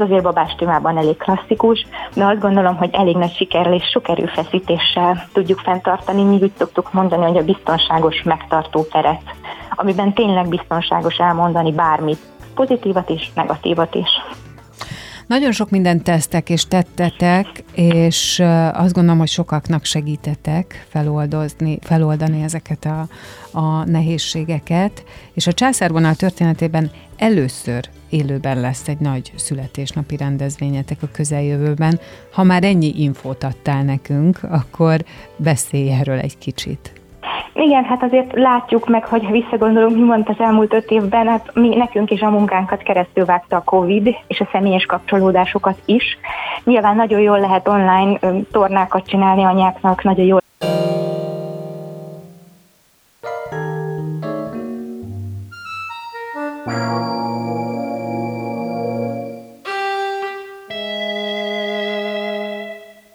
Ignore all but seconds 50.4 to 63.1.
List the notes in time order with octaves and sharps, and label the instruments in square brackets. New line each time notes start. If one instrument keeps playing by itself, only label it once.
[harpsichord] D#3 F3 G3 F5 G5
[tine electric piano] A#4 D5 D#5 F5 B5
D#3 G4 A4 A#5 G#6
D#3
A3 D#4 G#4 C#5 D5 E5
A#3 F#4
G2
[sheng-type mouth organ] F6
E6
A#5
A#4
D4
[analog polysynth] A#2 E3 A#3 C#4 D7
[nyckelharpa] G4
[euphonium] G#3 [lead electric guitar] E5